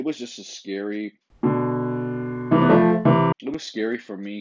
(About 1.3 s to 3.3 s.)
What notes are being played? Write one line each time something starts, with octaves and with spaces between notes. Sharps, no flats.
B2 D3
C3 E3
B3
F3 A3
C3 E3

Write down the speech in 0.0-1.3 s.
was just a scary